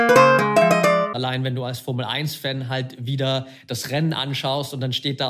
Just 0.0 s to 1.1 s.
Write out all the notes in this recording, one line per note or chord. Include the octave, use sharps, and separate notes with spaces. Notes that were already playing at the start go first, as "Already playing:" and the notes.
Already playing: A#3
B4
C#3 C5
G#3
F3 E5
D#5
G#3 D5